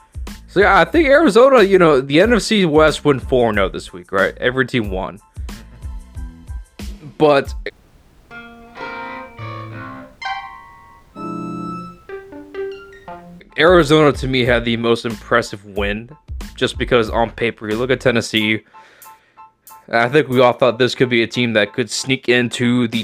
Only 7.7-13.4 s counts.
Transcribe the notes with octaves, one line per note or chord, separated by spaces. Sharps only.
A#3
A#3 C4 A#4 B4
A2 C#5 D5
C2
G5 A#5 C6 C#6 B6
B2 F3 G#3 D4 E4 E6
G4
D4
G4
F6
A#6
F3